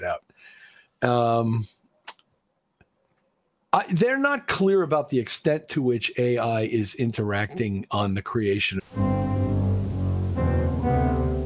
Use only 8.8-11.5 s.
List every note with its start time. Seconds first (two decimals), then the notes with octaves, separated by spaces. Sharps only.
8.94 G1 G2 C4
9.41 G1 G2
9.89 F#1 F#2
10.36 F#1 E2 B2 C4
10.84 D2 C3 B3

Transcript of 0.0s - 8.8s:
out. Um, I, they're not clear about the extent to which AI is interacting on the creation